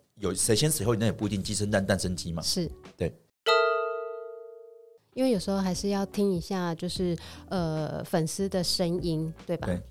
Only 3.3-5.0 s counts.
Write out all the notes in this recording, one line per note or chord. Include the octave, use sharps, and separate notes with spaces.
A4 A#4 E5 A5 D#6 F6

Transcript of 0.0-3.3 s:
有谁先谁后，那也不一定鸡生蛋蛋生鸡嘛。是对，